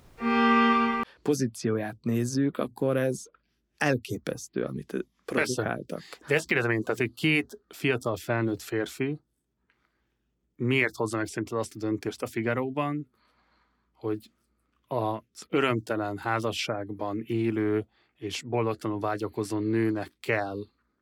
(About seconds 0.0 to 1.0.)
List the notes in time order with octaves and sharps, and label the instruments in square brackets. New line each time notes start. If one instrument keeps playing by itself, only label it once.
[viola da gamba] A#3 G4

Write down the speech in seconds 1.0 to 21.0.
pozícióját nézzük, akkor ez elképesztő, amit produkáltak. Persze. De ezt kérdezem én, tehát egy két fiatal felnőtt férfi miért hozza meg szerinted azt a döntést a Figaróban, hogy az örömtelen házasságban élő és boldogtalanul vágyakozó nőnek kell